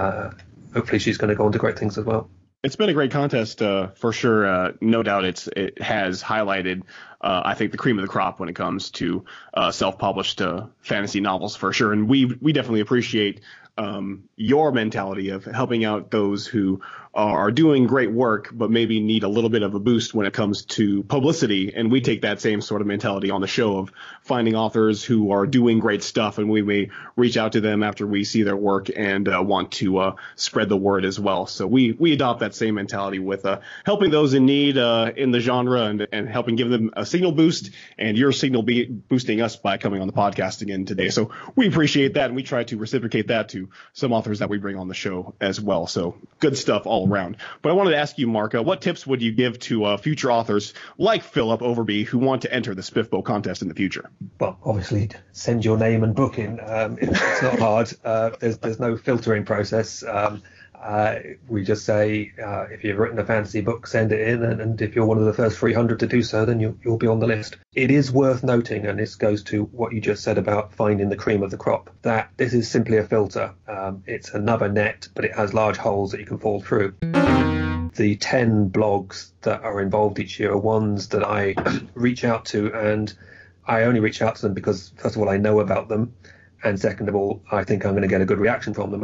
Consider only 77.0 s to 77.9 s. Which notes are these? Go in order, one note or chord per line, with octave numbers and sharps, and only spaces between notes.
E3
F3 C#4 D4
F2 C3 D#3 B3 C4
D#3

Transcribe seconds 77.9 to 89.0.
The 10 blogs that are involved each year are ones that I reach out to, and I only reach out to them because, first of all, I know about them and second of all, I think I'm going to get a good reaction from them.